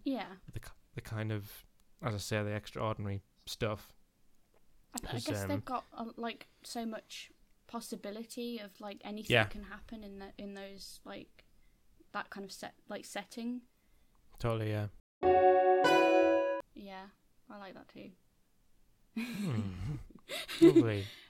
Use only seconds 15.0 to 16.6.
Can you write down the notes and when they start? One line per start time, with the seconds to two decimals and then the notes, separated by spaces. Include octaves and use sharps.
15.23 D4 F#4 C#5
15.84 E4 B4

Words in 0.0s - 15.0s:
yeah. The the kind of as I say the extraordinary stuff. I, I guess um, they've got uh, like so much possibility of like anything Yeah. can happen in the in those like that kind of set like setting. Totally, yeah.